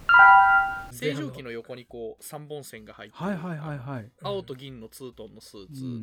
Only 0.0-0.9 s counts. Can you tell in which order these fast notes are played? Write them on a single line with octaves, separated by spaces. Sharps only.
F6 B5 G5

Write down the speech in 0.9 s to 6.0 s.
正常期の横にこう3本線が入ってるはいはいはいはい。青と銀のツートンのスーツ、うん。